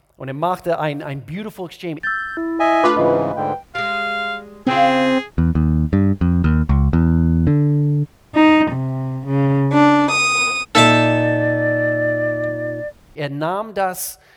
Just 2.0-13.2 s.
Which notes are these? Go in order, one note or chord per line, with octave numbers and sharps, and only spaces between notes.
E6 G6 A6
E4
D#5 E5 G#5
A3 D4 F4 B4 D6
G#2 C#3 E3 D#5
G#2 D3 G5
G3 G#3 F5
C#3 C4 F4 G#4
E2
D#2
G2
F2
D#2
C#2
E2
D3
D#4
C3
C#3
D4
D#6
A#2 D#4 A4 D5 E5 A5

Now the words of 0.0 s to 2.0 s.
und er machte ein, ein beautiful exchange.